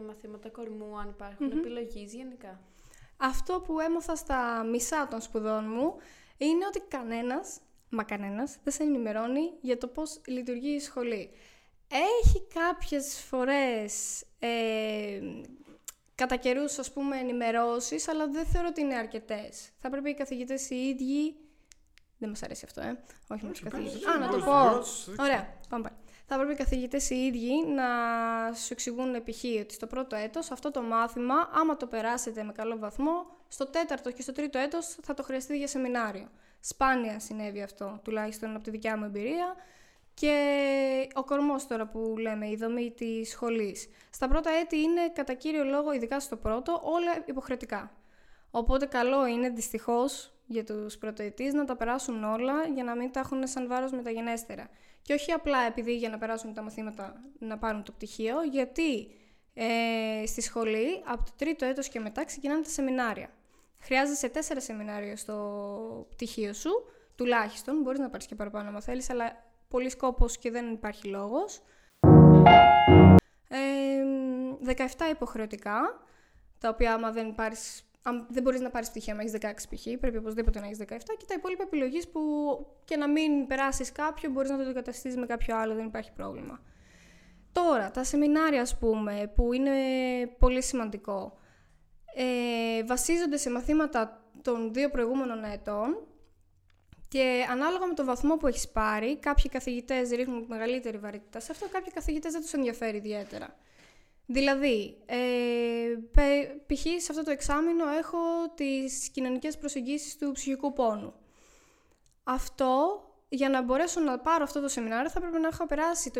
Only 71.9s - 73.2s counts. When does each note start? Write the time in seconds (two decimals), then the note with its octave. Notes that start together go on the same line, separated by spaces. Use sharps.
72.04 D#2 D#3 F#3
72.46 F5 G#5
72.87 F#2 D#3 F#3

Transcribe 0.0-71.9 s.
μαθήματα κορμού, αν υπάρχουν επιλογές γενικά; Αυτό που έμαθα στα μισά των σπουδών μου είναι ότι κανένας, μα κανένας, δεν σε ενημερώνει για το πώς λειτουργεί η σχολή. Έχει κάποιες φορές ε, κατά καιρούς, ας πούμε, ενημερώσεις, αλλά δεν θεωρώ ότι είναι αρκετές. Θα πρέπει οι καθηγητές οι ίδιοι... Δεν μας αρέσει αυτό, ε. Όχι με τους καθηγητές. Α, να το μπορείς, πω. μπορείς, δεν Ωραία, πάμε πάλι. Θα πρέπει οι καθηγητές οι ίδιοι να σου εξηγούν π.χ. ότι στο πρώτο έτος αυτό το μάθημα, άμα το περάσετε με καλό βαθμό, στο τέταρτο και στο τρίτο έτος θα το χρειαστείτε για σεμινάριο. Σπάνια συνέβη αυτό, τουλάχιστον από τη δικιά μου εμπειρία. Και ο κορμός τώρα που λέμε, η δομή της σχολής. Στα πρώτα έτη είναι κατά κύριο λόγο, ειδικά στο πρώτο, όλα υποχρεωτικά. Οπότε καλό είναι δυστυχώς για τους πρωτοετής να τα περάσουν όλα για να μην τα έχουν σαν βάρος μεταγενέστερα. Και όχι απλά επειδή για να περάσουν τα μαθήματα να πάρουν το πτυχίο, γιατί ε, στη σχολή από το τρίτο έτος και μετά ξεκινάνε τα σεμινάρια. Χρειάζεσαι τέσσερα σεμινάρια στο πτυχίο σου, τουλάχιστον, μπορείς να πάρεις και παραπάνω αν θέλεις, αλλά πολύ σκόπος και δεν υπάρχει λόγος.